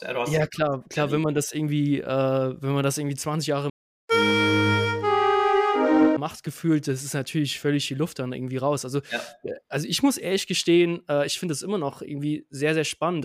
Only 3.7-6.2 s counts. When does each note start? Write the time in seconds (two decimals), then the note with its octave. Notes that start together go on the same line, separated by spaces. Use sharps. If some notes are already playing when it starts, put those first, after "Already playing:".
4.11 G#2 A#4
5.03 G4 G#4
5.71 C4 D#4 A#4